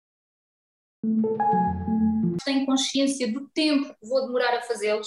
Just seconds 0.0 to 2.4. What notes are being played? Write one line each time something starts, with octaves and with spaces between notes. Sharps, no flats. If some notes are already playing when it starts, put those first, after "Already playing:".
A3
A4
G#5
F#3
F2
A3
F3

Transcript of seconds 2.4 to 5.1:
tenho consciência do tempo que vou demorar a fazê-los.